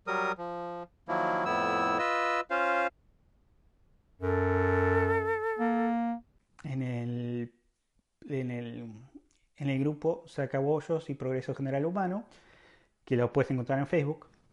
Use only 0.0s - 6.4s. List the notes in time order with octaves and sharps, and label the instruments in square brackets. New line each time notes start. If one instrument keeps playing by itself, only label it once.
[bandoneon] F#3 G3 A#4 D#6
F3
D#3 F3 F#3 A#3 E4
F2 A2 B3 E4 E6
F4 B4 D#5 E6
C#4 F4 C5 F5
[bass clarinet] F#2 [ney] A4
[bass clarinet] A#3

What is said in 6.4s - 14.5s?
en, el, en, el, en el grupo Sacabollos y Progreso General Humano, que lo puedes encontrar en Facebook,